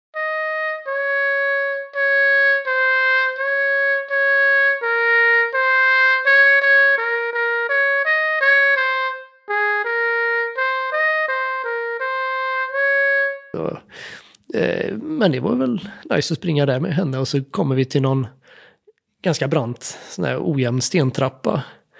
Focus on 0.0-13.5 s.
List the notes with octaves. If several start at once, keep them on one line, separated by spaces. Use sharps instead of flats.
D#5
C#5
C#5
C5
C#5
C#5
A#4
C5
C#5
C#5
A#4
A#4
C#5
D#5
C#5
C5
G#4
A#4
C5
D#5
C5
A#4
C5
C#5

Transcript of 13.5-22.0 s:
Och, eh, men det var väl nice att springa där med henne och så kommer vi till någon ganska brant, sån här ojämn stentrappa.